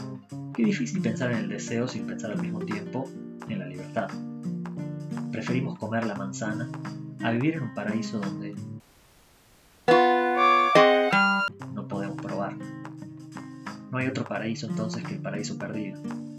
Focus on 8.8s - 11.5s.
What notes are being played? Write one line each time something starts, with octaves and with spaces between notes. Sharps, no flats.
B3 F4
C#5 D6
C4 G#4 D#5 F#5
G3 F6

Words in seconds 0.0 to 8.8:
Qué difícil pensar en el deseo sin pensar al mismo tiempo en la libertad. Preferimos comer la manzana a vivir en un paraíso donde